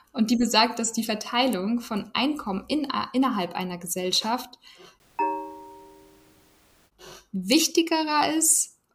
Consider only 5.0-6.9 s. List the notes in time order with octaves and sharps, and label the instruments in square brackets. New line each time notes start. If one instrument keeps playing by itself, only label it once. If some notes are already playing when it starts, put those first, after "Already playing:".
[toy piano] D#4 G4 C#5 A#5